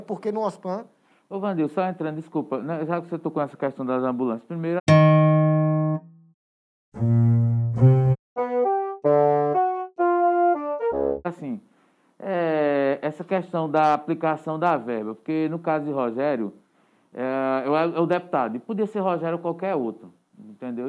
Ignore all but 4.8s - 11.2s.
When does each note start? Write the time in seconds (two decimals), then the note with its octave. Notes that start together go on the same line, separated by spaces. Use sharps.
4.88 D#3
6.96 A#2
7.77 C3
8.37 B3
8.64 G4
9.05 D3
9.55 F#4
9.99 F4
10.54 D4
10.80 A#4
10.92 C#2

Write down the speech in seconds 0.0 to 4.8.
Porque no OSPAN. Ô, Vandil, só entrando, desculpa, né, já que você tocou essa questão das ambulâncias, primeiro